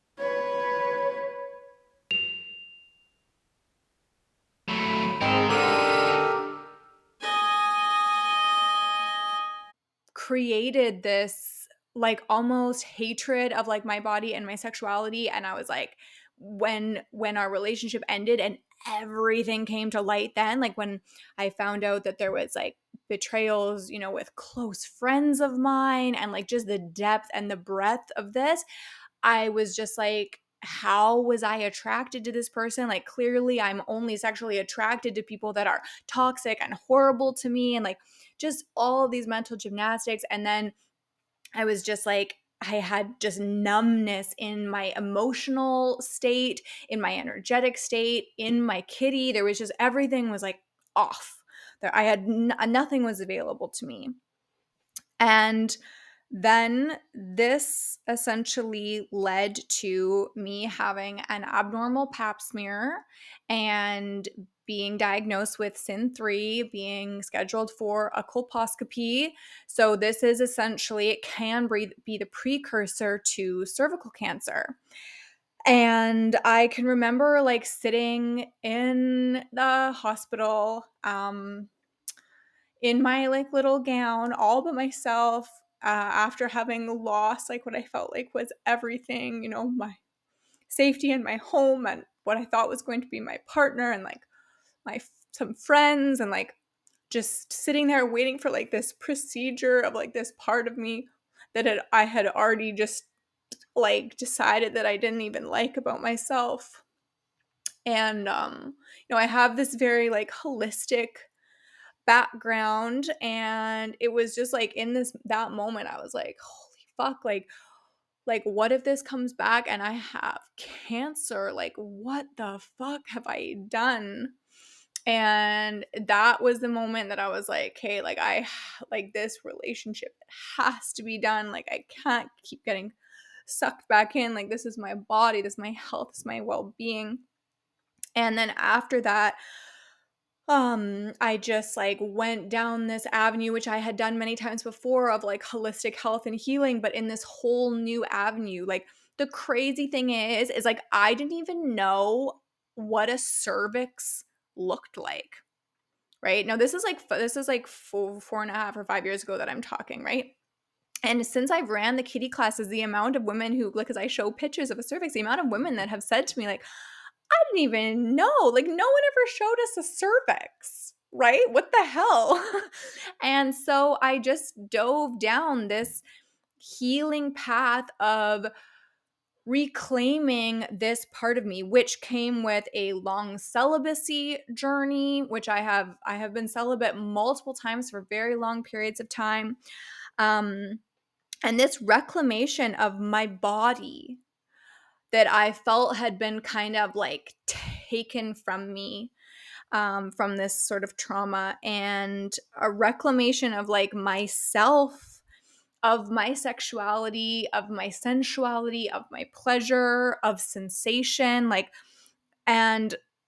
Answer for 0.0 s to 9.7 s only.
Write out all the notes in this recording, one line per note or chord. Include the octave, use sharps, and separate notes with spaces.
B4 C#5
F7
F#3 A3 B5
G#2 G#3 C4 A#4 D#5
D3 D4 D#4 G4 A4 A#4 B6 D#7
D#5 G#5